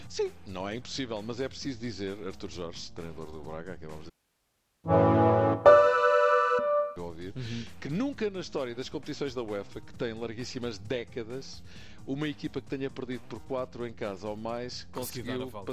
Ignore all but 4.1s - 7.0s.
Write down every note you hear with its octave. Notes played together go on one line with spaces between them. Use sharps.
F#2 A2 E3
B4 D5 E6 F#6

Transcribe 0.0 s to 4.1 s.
Sim, não é impossível, mas é preciso dizer, Arthur Jorge, treinador do Braga, acabamos de